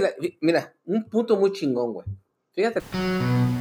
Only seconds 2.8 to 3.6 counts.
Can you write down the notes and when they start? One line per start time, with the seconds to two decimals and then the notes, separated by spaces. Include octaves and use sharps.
2.94 F#3
3.20 B2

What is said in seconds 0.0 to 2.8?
la, mira, un punto muy chingón, güey. Fíjate